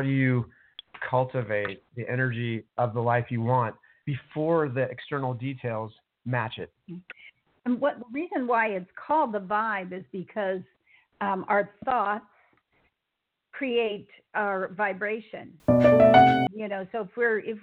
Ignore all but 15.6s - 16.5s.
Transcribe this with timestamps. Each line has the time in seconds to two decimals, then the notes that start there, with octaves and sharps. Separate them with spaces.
15.68 B2 D5
15.84 D5
15.92 A3
16.00 E5
16.14 C3 F#5